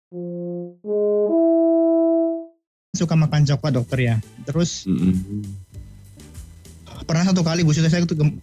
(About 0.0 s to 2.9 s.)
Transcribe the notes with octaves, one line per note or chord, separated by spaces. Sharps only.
F3
G#3
E4